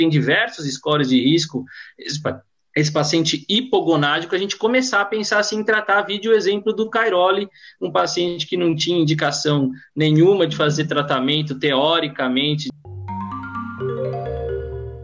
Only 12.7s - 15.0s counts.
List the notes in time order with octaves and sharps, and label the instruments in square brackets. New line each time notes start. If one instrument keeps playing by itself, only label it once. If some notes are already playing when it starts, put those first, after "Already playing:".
Already playing: [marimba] D3
G2
G3 A#5
C6
C4 D6
F6
A#3 D6
C3 G4
A#4
C5
C3 D5
F5
D2 A#4
A#4
A#2 G4
A#2